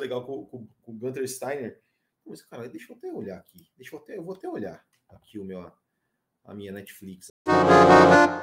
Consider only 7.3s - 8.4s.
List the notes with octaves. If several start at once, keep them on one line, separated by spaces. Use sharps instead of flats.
F#2 D3 F3 D#4 F#4
F4 G#4
D#4 F#4
D4 F4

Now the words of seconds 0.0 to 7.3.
legal com, com, com o Gunter Steiner. Mas, cara, deixa eu até olhar aqui. Deixa eu até, eu vou até olhar aqui o meu, a minha Netflix